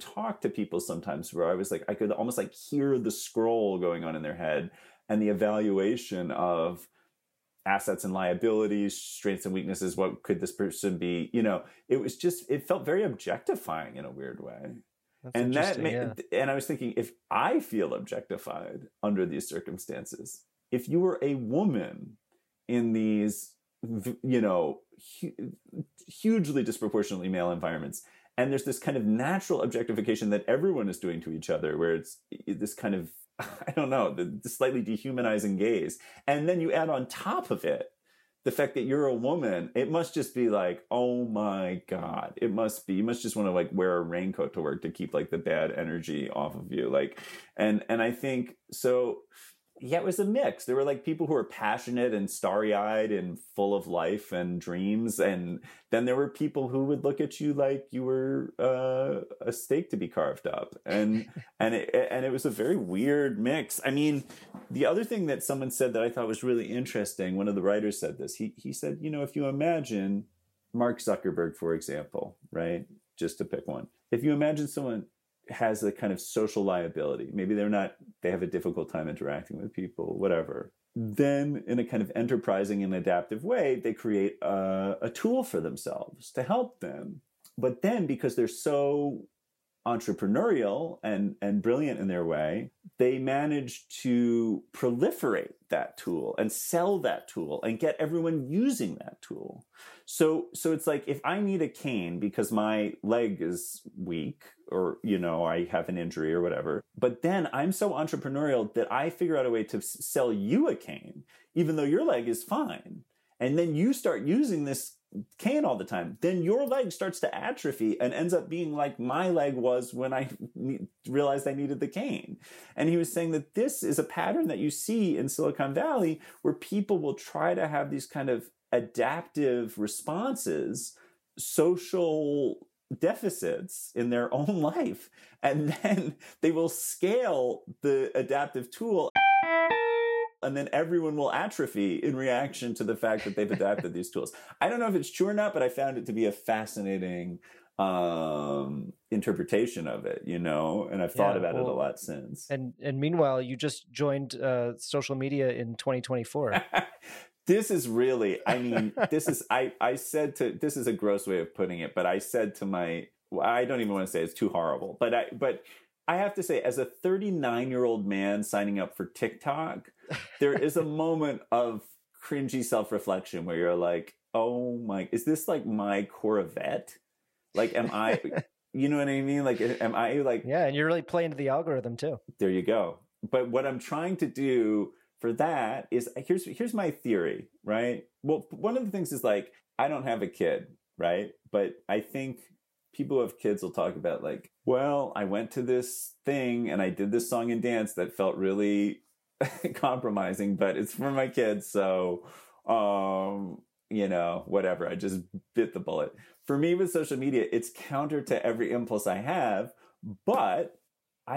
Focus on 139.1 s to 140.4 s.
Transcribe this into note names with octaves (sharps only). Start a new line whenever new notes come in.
G5
E4
A#4 A5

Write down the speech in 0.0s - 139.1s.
talk to people sometimes where I was like, I could almost like hear the scroll going on in their head and the evaluation of assets and liabilities, strengths and weaknesses. What could this person be? You know, it was just, it felt very objectifying in a weird way. That's and that, interesting, ma- yeah. and I was thinking, if I feel objectified under these circumstances, if you were a woman in these, you know, hu- hugely disproportionately male environments, and there's this kind of natural objectification that everyone is doing to each other, where it's this kind of, I don't know, the, slightly dehumanizing gaze, and then you add on top of it the fact that you're a woman, it must just be like, oh my God. It must be, you must just want to like wear a raincoat to work to keep like the bad energy off of you. Like, and, and I think so, yeah, it was a mix. There were like people who were passionate and starry eyed and full of life and dreams. And then there were people who would look at you like you were uh, a steak to be carved up. And, and it, and it was a very weird mix. I mean, the other thing that someone said that I thought was really interesting, one of the writers said this. He, he said, you know, if you imagine Mark Zuckerberg, for example, right? Just to pick one. If you imagine someone has a kind of social liability, maybe they're not, they have a difficult time interacting with people, whatever. Then, in a kind of enterprising and adaptive way, they create a, a tool for themselves to help them. But then, because they're so entrepreneurial and, and brilliant in their way, they manage to proliferate that tool and sell that tool and get everyone using that tool. So, so it's like if I need a cane because my leg is weak or, you know, I have an injury or whatever, but then I'm so entrepreneurial that I figure out a way to sell you a cane, even though your leg is fine. And then you start using this cane all the time, then your leg starts to atrophy and ends up being like my leg was when I realized I needed the cane. And he was saying that this is a pattern that you see in Silicon Valley where people will try to have these kind of adaptive responses, social deficits in their own life. And then they will scale the adaptive tool